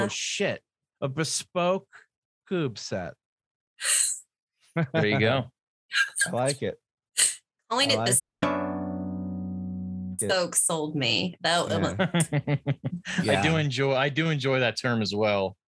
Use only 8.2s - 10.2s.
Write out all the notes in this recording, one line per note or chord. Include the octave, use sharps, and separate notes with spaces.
F#2 B3 D4 C#5 E5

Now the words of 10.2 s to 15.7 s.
bespoke sold me. That Yeah. I do enjoy I do enjoy that term as well.